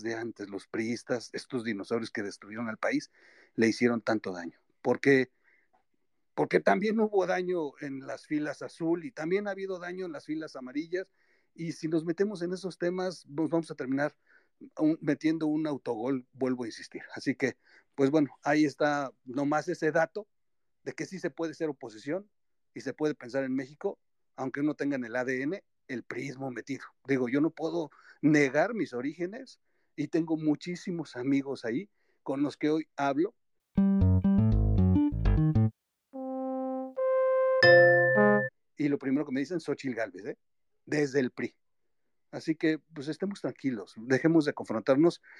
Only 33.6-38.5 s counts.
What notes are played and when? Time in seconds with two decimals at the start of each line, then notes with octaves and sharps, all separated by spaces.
33.77 G3
34.01 F#2
34.24 G3
34.38 A2
34.52 G#1
34.78 F#2
34.95 D4
35.12 A1
35.25 G1
35.37 D#3
35.55 A2
36.15 C4
36.98 C5
37.63 C3 F4 C5 A6
38.16 G#3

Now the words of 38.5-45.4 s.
y lo primero que me dicen, Xochitl Galvez, ¿eh? Desde el PRI. Así que, pues estemos tranquilos, dejemos de confrontarnos